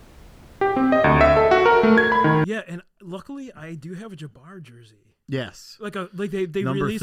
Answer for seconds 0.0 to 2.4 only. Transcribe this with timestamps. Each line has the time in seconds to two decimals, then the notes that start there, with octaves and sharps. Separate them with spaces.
0.61 G4
0.76 C4
0.92 D#5
1.04 D2
1.21 E5
1.37 A4
1.51 F#4
1.65 A#4
1.83 A3
1.98 G#6
2.12 B5
2.24 D#3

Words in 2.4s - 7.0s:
Yeah, and luckily I do have a Jabbar jersey. Yes, Like a like they they number released.